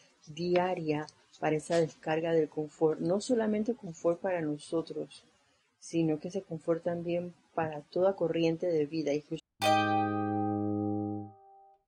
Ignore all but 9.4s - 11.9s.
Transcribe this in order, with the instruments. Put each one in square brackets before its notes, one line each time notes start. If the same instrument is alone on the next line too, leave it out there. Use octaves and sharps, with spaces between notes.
[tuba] G#2 [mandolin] G4 D#5 G5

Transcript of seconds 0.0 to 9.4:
diaria para esa descarga del confort, no solamente confort para nosotros, sino que se confortan bien para toda corriente de vida, y